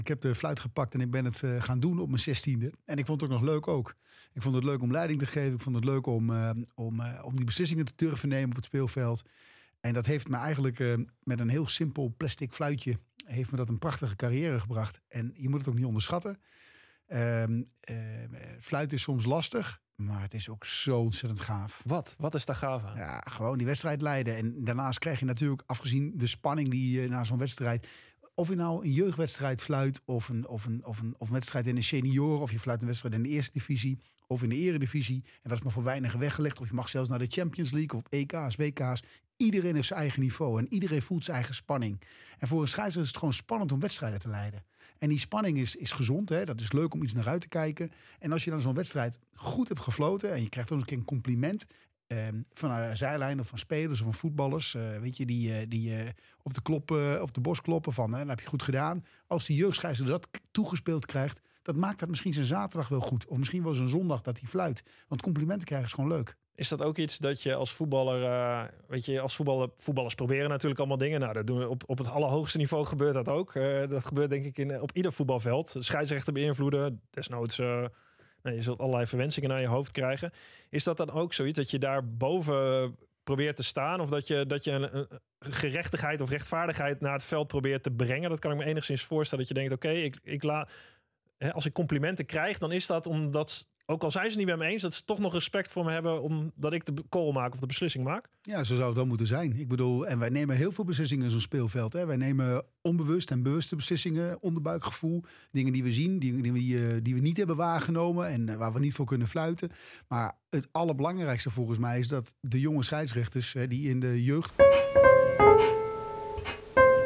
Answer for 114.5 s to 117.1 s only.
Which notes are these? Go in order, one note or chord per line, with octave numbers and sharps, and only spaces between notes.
C#5
C#5
C5
G#4
A4
C5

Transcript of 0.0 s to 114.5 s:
Ik heb de fluit gepakt en ik ben het gaan doen op mijn zestiende. En ik vond het ook nog leuk ook. Ik vond het leuk om leiding te geven. Ik vond het leuk om, om, om die beslissingen te durven nemen op het speelveld. En dat heeft me eigenlijk met een heel simpel plastic fluitje heeft me dat een prachtige carrière gebracht. En je moet het ook niet onderschatten. Um, uh, fluit is soms lastig, maar het is ook zo ontzettend gaaf. Wat? Wat is daar gaaf aan? Ja, gewoon die wedstrijd leiden. En daarnaast krijg je natuurlijk, afgezien de spanning die je na zo'n wedstrijd of je nou een jeugdwedstrijd fluit of een, of, een, of, een, of een wedstrijd in de senioren... of je fluit een wedstrijd in de eerste divisie of in de eredivisie. En dat is maar voor weinigen weggelegd. Of je mag zelfs naar de Champions League of EK's, WK's. Iedereen heeft zijn eigen niveau en iedereen voelt zijn eigen spanning. En voor een scheidsrechter is het gewoon spannend om wedstrijden te leiden. En die spanning is, is gezond, hè? dat is leuk om iets naar uit te kijken. En als je dan zo'n wedstrijd goed hebt gefloten en je krijgt dan een keer een compliment... Ehm, van een zijlijn of van spelers of van voetballers, eh, weet je, die, uh, die uh, op, de klop, op de borst kloppen van, hè, dat heb je goed gedaan. Als die jeugdscheidsrechter dat toegespeeld krijgt, dat maakt dat misschien zijn zaterdag wel goed. Of misschien wel zijn zondag dat hij fluit. Want complimenten krijgen is gewoon leuk. Is dat ook iets dat je als voetballer, uh, weet je, als voetballer, voetballers proberen natuurlijk allemaal dingen. Nou, dat doen we op, op het allerhoogste niveau gebeurt dat ook. Uh, dat gebeurt denk ik in, op ieder voetbalveld. Scheidsrechter beïnvloeden, desnoods, uh, nee, je zult allerlei verwensingen naar je hoofd krijgen. Is dat dan ook zoiets dat je daar boven probeert te staan? Of dat je, dat je een, gerechtigheid of rechtvaardigheid naar het veld probeert te brengen? Dat kan ik me enigszins voorstellen dat je denkt, oké, ik, ik laat als ik complimenten krijg, dan is dat omdat ook al zijn ze niet met me eens, dat ze toch nog respect voor me hebben omdat ik de call maak of de beslissing maak. Ja, zo zou het dan moeten zijn. Ik bedoel, en wij nemen heel veel beslissingen in zo'n speelveld. Hè. Wij nemen onbewust en bewuste beslissingen, onderbuikgevoel, dingen die we zien, die, die, eh, die we niet hebben waargenomen en eh, waar we niet voor kunnen fluiten. Maar het allerbelangrijkste volgens mij is dat de jonge scheidsrechters hè, die in de jeugd